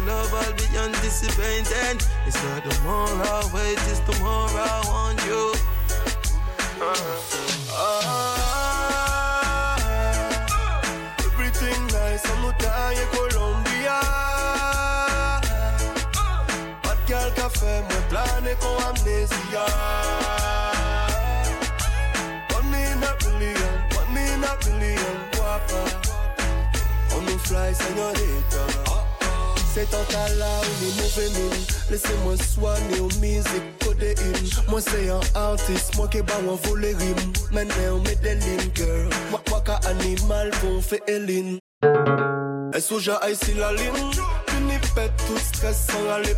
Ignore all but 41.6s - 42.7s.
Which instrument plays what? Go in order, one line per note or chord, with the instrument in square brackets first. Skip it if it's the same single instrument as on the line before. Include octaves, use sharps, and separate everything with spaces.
[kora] D3
C#3
C#3
C#3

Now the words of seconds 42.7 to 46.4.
Et sous j'ai ici la ligne Fini pète tout stress sans aller